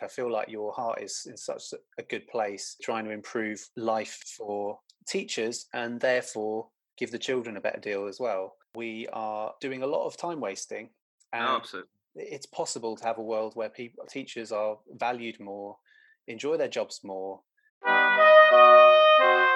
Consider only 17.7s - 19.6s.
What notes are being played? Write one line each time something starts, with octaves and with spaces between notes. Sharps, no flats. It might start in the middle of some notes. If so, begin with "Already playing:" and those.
G3 B3 D#4 G4 B4
D#5
B3 F#4 D#5
C4 F#4 C5